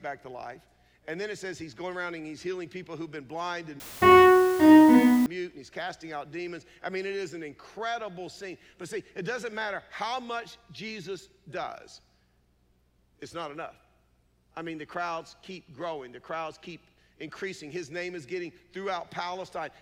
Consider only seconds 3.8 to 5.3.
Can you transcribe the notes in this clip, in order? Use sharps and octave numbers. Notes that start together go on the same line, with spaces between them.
F#4
D#4
B3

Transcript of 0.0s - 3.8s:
back to life. And then it says he's going around and he's healing people who've been blind and